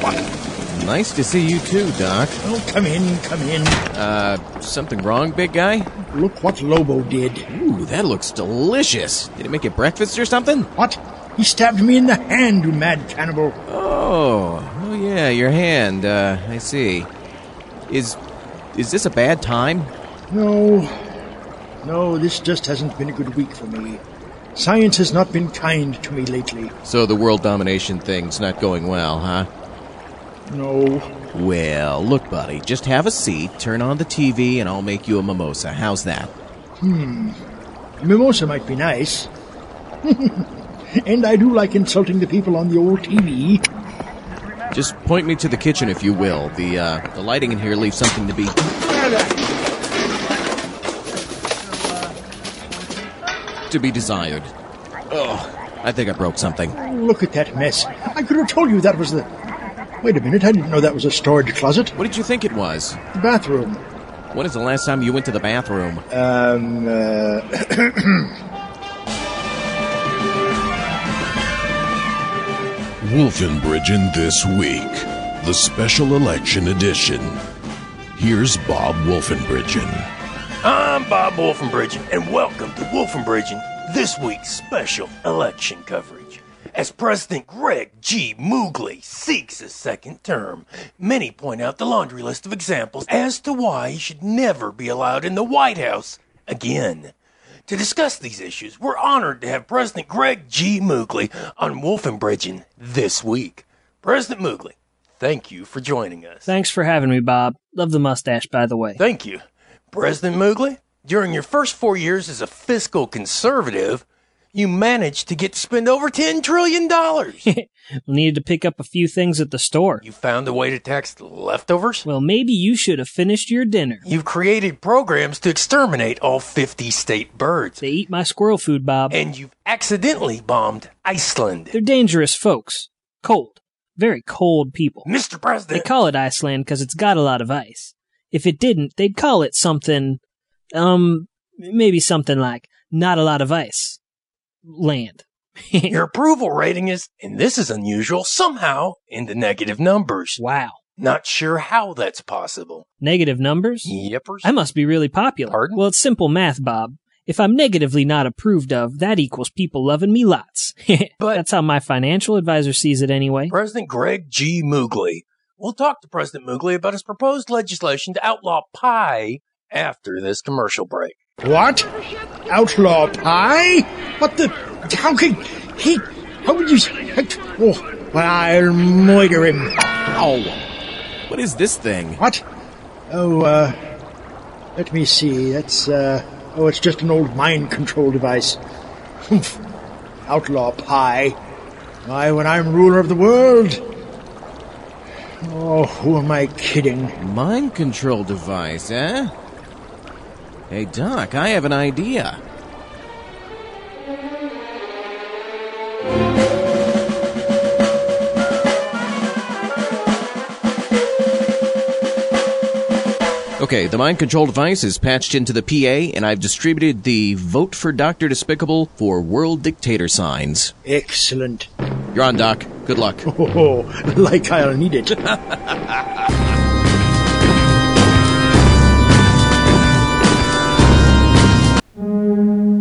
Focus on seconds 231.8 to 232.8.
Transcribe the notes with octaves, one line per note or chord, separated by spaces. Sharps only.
G#3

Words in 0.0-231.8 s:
what? Nice to see you too, Doc. Oh, come in, come in. Uh, something wrong, big guy? Look what Lobo did. Ooh, that looks delicious. Did he make you breakfast or something? What? He stabbed me in the hand, you mad cannibal. Oh, oh yeah, your hand. Uh, I see. Is is this a bad time? No, no, this just hasn't been a good week for me. Science has not been kind to me lately. So the world domination thing's not going well, huh? No. Well, look, buddy, just have a seat, turn on the TV, and I'll make you a mimosa. How's that? Hmm. Mimosa might be nice. and I do like insulting the people on the old TV. Just point me to the kitchen if you will. The uh, the lighting in here leaves something to be to be desired. Oh, I think I broke something. Look at that mess. I could have told you that was the. Wait a minute, I didn't know that was a storage closet. What did you think it was? The bathroom. When is the last time you went to the bathroom? Um, uh, Wolfenbridgen this week. The special election edition. Here's Bob Wolfenbridgen. I'm Bob Wolfenbridgen, and welcome to Wolfenbridgen, this week's special election coverage. As President Greg G. Moogly seeks a second term, many point out the laundry list of examples as to why he should never be allowed in the White House again. To discuss these issues, we're honored to have President Greg G. Moogly on Wolfenbridgen this week. President Moogly, thank you for joining us. Thanks for having me, Bob. Love the mustache, by the way. Thank you. President Moogly, during your first four years as a fiscal conservative, you managed to get to spend over $10 trillion. Needed to pick up a few things at the store. you found a way to tax the leftovers. Well, maybe you should have finished your dinner. You've created programs to exterminate all 50 state birds. They eat my squirrel food, Bob. And you've accidentally bombed Iceland. They're dangerous folks. Cold. Very cold people. Mr. President! They call it Iceland because it's got a lot of ice. If it didn't, they'd call it something, um, maybe something like not a lot of ice. Land. your approval rating is, and this is unusual, somehow in the negative numbers. wow. Not sure how that's possible. Negative numbers? Yippers. I must be really popular. Pardon? Well, it's simple math, Bob. If I'm negatively not approved of, that equals people loving me lots. But- That's how my financial advisor sees it anyway. President Greg G. Moogly. We'll talk to President Moogly about his proposed legislation to outlaw pie after this commercial break. what? Outlaw pie? What the? How can he? How would you? Oh, well, I'll murder him. Ow. What is this thing? What? Oh, uh, let me see. That's, uh, oh, it's just an old mind control device. Humph. Outlaw pie. Why, when I'm ruler of the world. Oh, who am I kidding? Mind control device, eh? Hey, Doc, I have an idea. Okay, the mind control device is patched into the PA, and I've distributed the Vote for Dr. Despicable for World Dictator signs. Excellent. You're on, Doc. Good luck. Oh, like I'll need it.